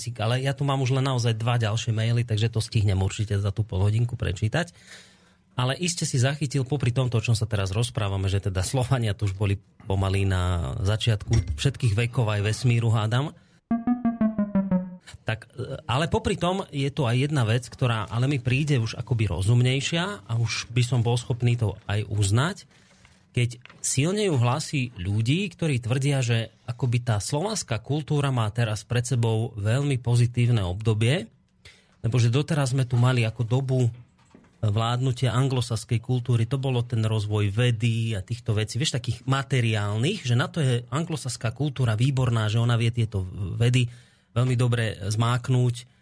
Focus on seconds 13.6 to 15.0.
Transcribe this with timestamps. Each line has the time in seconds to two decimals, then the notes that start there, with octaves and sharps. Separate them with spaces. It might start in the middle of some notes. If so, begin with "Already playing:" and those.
13.71 A#3
13.87 B3
14.05 A#3
14.21 A3
14.38 G#3
14.55 G3
14.71 F#3